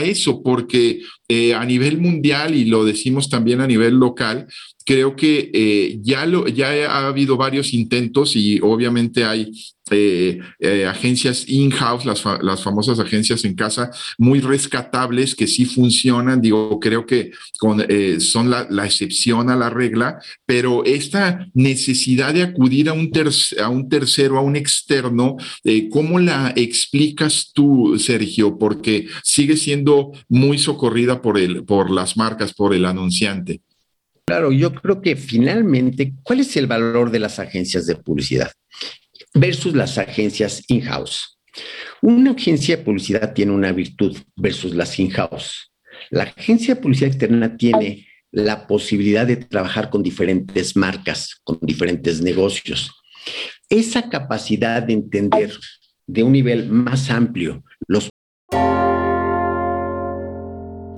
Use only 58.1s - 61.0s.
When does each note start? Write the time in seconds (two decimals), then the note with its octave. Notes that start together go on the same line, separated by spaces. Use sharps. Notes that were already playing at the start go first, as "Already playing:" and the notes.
58.52 F1 C#4 F4 G4 F5 A5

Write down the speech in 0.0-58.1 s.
eso, porque a nivel mundial y lo decimos también a nivel local, creo que eh, ya, lo, ya ha habido varios intentos y obviamente hay eh, eh, agencias in-house, las, las, famosas agencias en casa, muy rescatables que sí funcionan. Digo, creo que con, eh, son la, la, excepción a la regla, pero esta necesidad de acudir a un, ter a un tercero, a un externo, eh, ¿cómo la explicas tú, Sergio? Porque sigue siendo muy socorrida por, el, por las marcas, por el anunciante. Claro, yo creo que finalmente, ¿cuál es el valor de las agencias de publicidad versus las agencias in-house? Una agencia de publicidad tiene una virtud versus las in-house. La agencia de publicidad externa tiene la posibilidad de trabajar con diferentes marcas, con diferentes negocios. Esa capacidad de entender de un nivel más amplio los